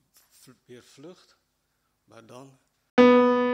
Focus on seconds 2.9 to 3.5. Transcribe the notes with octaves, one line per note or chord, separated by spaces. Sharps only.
B3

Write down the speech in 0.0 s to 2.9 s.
weer vlucht, maar dan